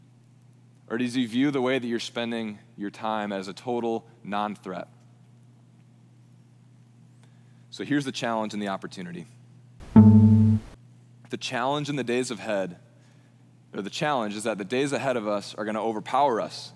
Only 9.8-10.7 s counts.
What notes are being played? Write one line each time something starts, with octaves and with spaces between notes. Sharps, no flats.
G#2 G#3 A3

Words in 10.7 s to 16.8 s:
The challenge in the days ahead, or the challenge is that the days ahead of us are going to overpower us